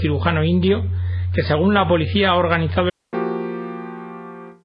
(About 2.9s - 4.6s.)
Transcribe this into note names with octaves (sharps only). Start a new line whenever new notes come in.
F3 A#3 F#4 G4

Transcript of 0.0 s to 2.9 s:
cirujano indio que según la policía ha organizado